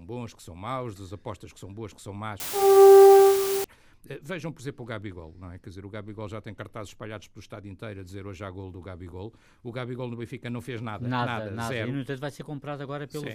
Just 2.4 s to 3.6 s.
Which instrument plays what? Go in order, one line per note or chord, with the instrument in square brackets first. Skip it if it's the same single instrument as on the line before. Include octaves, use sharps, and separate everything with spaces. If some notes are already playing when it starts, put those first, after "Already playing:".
[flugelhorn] G4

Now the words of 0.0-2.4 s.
bons, que são maus, das apostas que são boas, que são más.